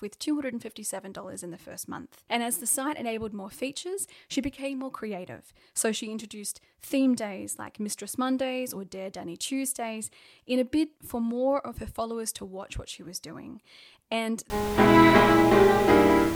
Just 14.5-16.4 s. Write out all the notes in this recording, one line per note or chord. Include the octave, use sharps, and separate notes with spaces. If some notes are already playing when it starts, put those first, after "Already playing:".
Already playing: G#3
C#2 B2 G#3 E4
B1 A#2 G#3
B1 A#2 G#3 G4
G2 G3 A#3 D#4 E4 G#4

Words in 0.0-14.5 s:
with $257 in the first month. And as the site enabled more features, she became more creative. So, she introduced theme days like Mistress Mondays or Dare Danny Tuesdays in a bid for more of her followers to watch what she was doing. And